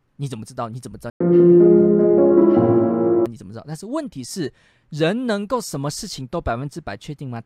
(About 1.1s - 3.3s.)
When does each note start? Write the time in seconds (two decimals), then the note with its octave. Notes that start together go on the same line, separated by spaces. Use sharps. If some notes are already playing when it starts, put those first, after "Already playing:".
1.20 F3
1.40 F3
1.60 G#3
1.79 G#3
1.99 G#3
2.18 C#4
2.37 E4
2.56 A#2